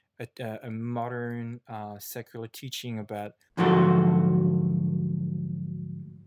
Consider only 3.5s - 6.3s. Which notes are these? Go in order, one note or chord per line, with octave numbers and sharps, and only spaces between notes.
D2 G#2 F3 F#3 F#4 A4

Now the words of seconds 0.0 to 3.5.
a, a, a modern uh, secular teaching about